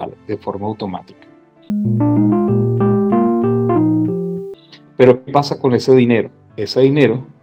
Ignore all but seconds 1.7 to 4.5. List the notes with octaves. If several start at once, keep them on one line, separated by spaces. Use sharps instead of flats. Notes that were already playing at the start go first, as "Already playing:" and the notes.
Already playing: G#3
A#2
D4
G#3 D#4
F4
A#2 G4
G#3 G4
A#3 F4
A#2 G4
F4
F3 D#4
F3 G4